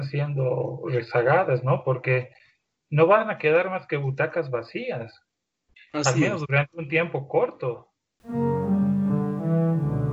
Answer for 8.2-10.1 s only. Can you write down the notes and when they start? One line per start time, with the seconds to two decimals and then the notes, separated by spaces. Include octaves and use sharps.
8.30 F#2 C#3 A#3
8.69 G3
9.06 D3
9.43 E3
9.79 C#2 B2 D3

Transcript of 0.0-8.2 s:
siendo rezagadas, ¿no? Porque no van a quedar más que butacas vacías, al menos durante un tiempo corto.